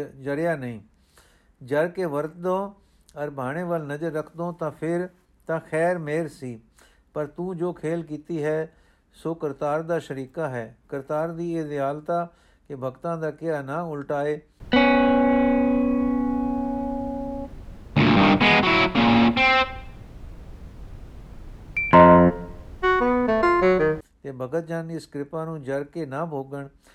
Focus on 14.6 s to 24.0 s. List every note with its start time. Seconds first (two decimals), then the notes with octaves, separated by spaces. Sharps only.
14.73 B3 C#4
17.97 D2 A#2
18.16 G2 D#3
18.41 G#3 B3
18.63 F#3 E4
18.95 A#2 C#3
19.37 C4
21.77 D7
21.93 F2 D#5 A#5 C6
22.83 F#4
23.00 B3
23.28 A3
23.43 F4
23.61 F#3
23.79 D#3